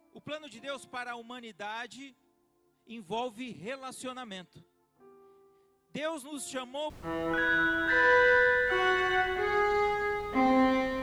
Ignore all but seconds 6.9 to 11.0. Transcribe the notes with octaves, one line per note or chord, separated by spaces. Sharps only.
E3
E4 F#6 G#6
B4 G6 A6 B6
G#6
F#4 F#5
G#4
C4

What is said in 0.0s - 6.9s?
o plano de Deus para a humanidade envolve relacionamento. Deus nos chamou